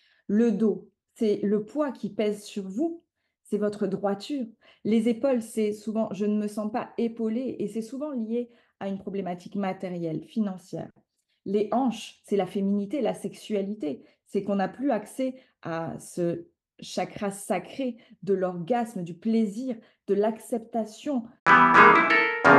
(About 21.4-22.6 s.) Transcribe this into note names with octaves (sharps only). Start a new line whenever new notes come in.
E3 G3 B3
E3 G3 G#3 A#3 D#4
E4
A4 A#4
E2 C#3 F3 A#3